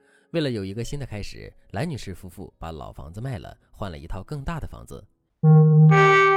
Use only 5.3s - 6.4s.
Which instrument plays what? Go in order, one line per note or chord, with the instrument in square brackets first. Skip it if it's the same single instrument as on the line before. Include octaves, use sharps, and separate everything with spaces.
[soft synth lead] D#3
[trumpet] G4 [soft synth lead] C#7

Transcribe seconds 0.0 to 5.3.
为了有一个新的开始，兰女士夫妇把老房子卖了，换了一套更大的房子。